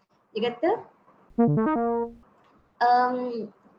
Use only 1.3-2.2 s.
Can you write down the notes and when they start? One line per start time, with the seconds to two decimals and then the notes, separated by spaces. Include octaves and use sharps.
1.38 A#3
1.47 D3
1.57 A3
1.66 D#4
1.76 A#3